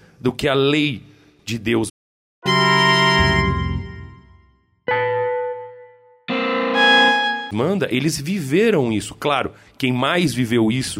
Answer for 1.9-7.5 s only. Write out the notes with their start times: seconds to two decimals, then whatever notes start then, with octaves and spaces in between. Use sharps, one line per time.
2.45 C#3 F#3 E4 G4 A#4 C6
3.19 C2 F2 A2
4.88 B4 A5
6.29 A#3 C4
6.75 G#5